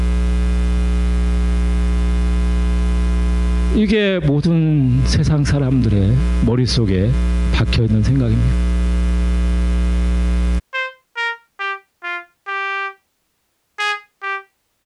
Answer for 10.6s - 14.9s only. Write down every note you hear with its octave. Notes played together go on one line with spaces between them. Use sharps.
C5
A#4
G4
F4
G4
G#4
G4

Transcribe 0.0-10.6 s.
이게 모든 세상 사람들의 머릿속에 박혀 있는 생각입니다.